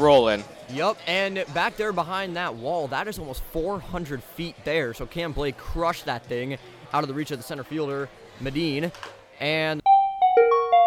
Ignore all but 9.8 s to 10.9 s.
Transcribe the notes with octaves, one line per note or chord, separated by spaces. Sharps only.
G5
F#5
A#4
C#6
F5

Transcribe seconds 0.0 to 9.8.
rolling. Yep, and back there behind that wall, that is almost 400 feet there. So Cam Blake crushed that thing out of the reach of the center fielder, Medine. And